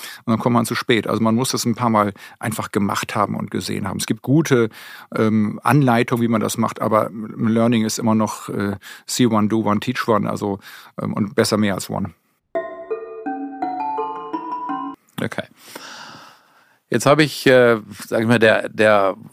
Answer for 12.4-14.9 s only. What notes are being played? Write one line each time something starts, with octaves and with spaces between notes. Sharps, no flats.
F#4 E5
A4
C#4
E4 F#5
A5
A4 C6
C6
E4 B5
B5
C#4 C6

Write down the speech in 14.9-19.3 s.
Okay. Jetzt habe ich, äh, sag ich mal, der, der